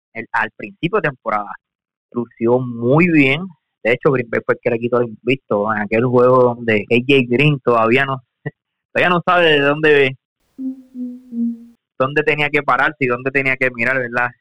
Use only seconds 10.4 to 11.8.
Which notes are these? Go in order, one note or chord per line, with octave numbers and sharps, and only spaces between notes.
C4
B3
A#3